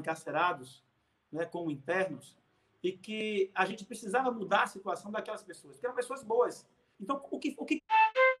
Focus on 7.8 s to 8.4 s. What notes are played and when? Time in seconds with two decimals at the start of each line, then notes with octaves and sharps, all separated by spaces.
7.91 A5
8.16 C5